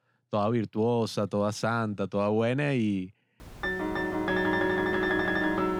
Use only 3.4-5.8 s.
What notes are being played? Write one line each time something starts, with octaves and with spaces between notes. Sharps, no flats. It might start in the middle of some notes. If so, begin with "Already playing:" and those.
F#3 A6
G#2
F#3 A6
G#2
F#3 G#6
A6
G#2 G#6
A6
F#3 G#6
A6
G#2 G#6
A6
F#3 G#6
A6
G#2 G#6
A6
F#3 G#6
A6
G#2 G#6
F#3 E6